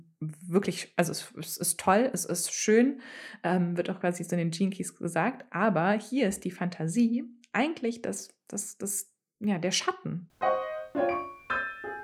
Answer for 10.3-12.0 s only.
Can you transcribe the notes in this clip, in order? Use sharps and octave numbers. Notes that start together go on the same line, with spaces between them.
C5 D#5 F#5 C#6
D4 F4 C#5 G5
C#6 D7
E6 G6 A6 D#7
G#4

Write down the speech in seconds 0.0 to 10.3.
wirklich, also es, es ist toll, es ist schön, ähm, wird auch quasi so in den Keys gesagt. Aber hier ist die Fantasie eigentlich das, das, das ja, der Schatten.